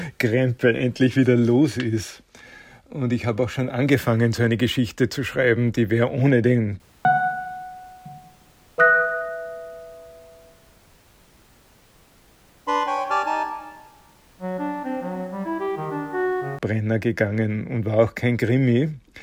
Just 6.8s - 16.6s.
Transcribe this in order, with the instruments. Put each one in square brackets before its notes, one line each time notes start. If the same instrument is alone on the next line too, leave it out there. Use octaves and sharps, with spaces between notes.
[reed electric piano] F#5
[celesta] B4 E5 D#6 F#6 A#6
[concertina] D4 B4 B5 C6
C#5 G5 G#5
G4 D5 G#5 A5 F6
D#4 G#5 A5
[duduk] F#3
D4
C4
F#3
G3
E4
G4
D#3
D4
F#4
C#3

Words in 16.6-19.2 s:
Brenner gegangen und war auch kein Krimi.